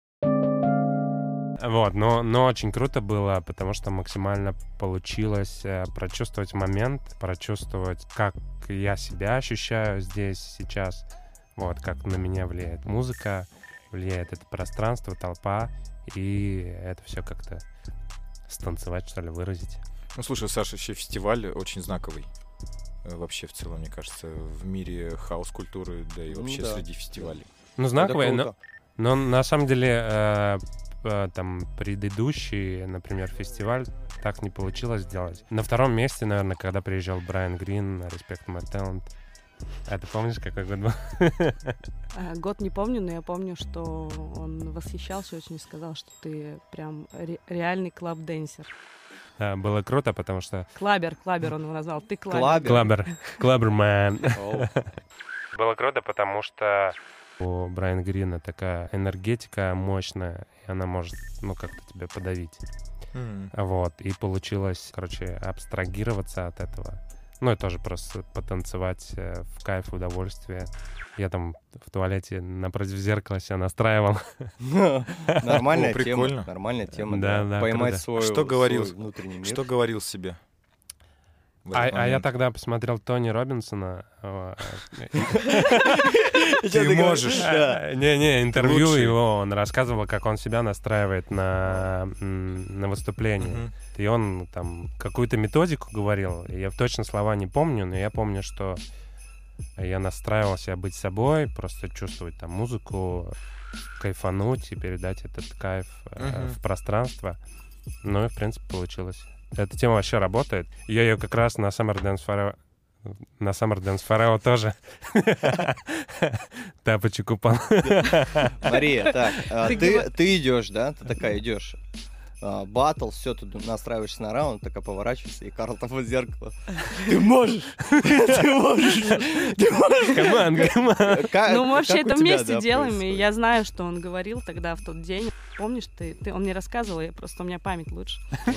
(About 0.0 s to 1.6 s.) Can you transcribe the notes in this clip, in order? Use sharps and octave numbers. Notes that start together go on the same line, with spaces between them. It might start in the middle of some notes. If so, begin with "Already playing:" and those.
D3 G#3 C4 D5
D5
D3 G#3 C4 F5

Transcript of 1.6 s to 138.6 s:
Вот, но, но очень круто было, потому что максимально получилось э, прочувствовать момент, прочувствовать, как я себя ощущаю здесь, сейчас, вот, как на меня влияет музыка, влияет это пространство, толпа, и это все как-то станцевать, что ли, выразить. Ну, слушай, Саша, еще фестиваль очень знаковый. Э, Вообще, в целом, мне кажется, в мире хаос-культуры, да и Ну вообще да. среди фестивалей. Ну, знаковое, Это но, но на самом деле э, э, там предыдущий, например, фестиваль так не получилось сделать. На втором месте, наверное, когда приезжал Брайан Грин, Respect My Talent. А ты помнишь, какой год был? А, Год не помню, но я помню, что он восхищался очень и сказал, что ты прям ре- реальный club dancer. Да, было круто, потому что Clubber, Clubber он его назвал. Ты Клабер. Клабер. Клабер, Clubberman. Было круто, потому что у Брайана Грина такая энергетика мощная, и она может, ну, как-то тебя подавить. М. Вот, и получилось, короче, абстрагироваться от этого. Ну и тоже просто потанцевать э, в кайф, удовольствие. Я там в туалете напротив зеркала себя настраивал. Нормальная тема. Нормальная тема, Да, да. Поймать свой, Что говорил- свой внутренний мир. Что говорил себе? А, а я тогда посмотрел Тони Робинсона. э, Ты можешь. Не-не, интервью лучший. его, он рассказывал, как он себя настраивает на, на выступление. И он там какую-то методику говорил. Я точно слова не помню, но я помню, что я настраивал себя быть собой, просто чувствовать там музыку, кайфануть и передать этот кайф э, в пространство. Ну и, в принципе, получилось. Эта тема вообще работает. Я ее как раз на Summer Dance Forever на Summer Dance Forever тоже тапочек упал. Мария, так, а, ты идешь, да? Ты такая идешь. А, Батл, все, ты настраиваешься на раунд, такая поворачиваешься, и Карл там в зеркало. Ты можешь! Ты можешь! Ты можешь! Команд, команд. Как- Ну, мы вообще это вместе делаем, и я знаю, что он говорил тогда, в тот день. Помнишь, ты, ты он мне рассказывал, я просто у меня память лучше.